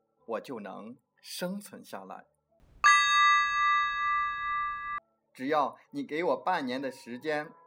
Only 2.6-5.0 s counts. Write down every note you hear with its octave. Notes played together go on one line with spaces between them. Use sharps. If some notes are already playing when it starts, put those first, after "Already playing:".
D6 G#6 B6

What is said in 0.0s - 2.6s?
我就能。生存下来，